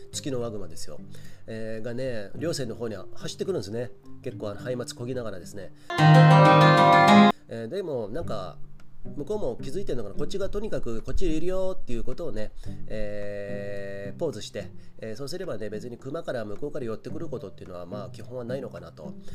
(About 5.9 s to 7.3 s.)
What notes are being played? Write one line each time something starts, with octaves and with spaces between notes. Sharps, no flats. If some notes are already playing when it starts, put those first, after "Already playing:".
Already playing: F4
D#3
C4
G3
D#3
F4
G3
F4
G#3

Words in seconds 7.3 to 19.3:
えーでも、なんか、向こうも気づいてるのかな、こっちがとにかくこっちにいるよっていうことをね、えーポーズして、えーそうすればね、別に熊から向こうから寄ってくることっていうのは、まあ基本はないのかなと。